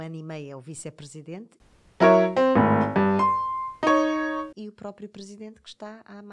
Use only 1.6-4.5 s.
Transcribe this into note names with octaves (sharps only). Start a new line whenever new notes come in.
F#3 E4 A#4 C#5 E5
C4
G#1 A2
G2
C6
D#4 C#5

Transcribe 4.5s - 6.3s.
e o próprio presidente que está há,